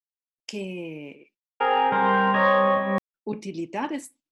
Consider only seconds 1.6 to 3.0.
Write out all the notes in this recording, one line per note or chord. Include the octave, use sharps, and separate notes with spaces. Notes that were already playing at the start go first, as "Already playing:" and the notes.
Already playing: C4 G#4 A#4
G3 A#4 C5
C4 C#5 D#5
G3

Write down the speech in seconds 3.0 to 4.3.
utilidades